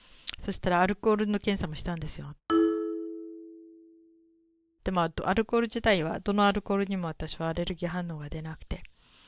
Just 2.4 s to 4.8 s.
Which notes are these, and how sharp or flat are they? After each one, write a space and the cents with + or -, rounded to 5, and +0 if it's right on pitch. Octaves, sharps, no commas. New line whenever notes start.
E4 +0 A4 -45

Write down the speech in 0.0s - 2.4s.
そしたらアルコールの検査もしたんですよ。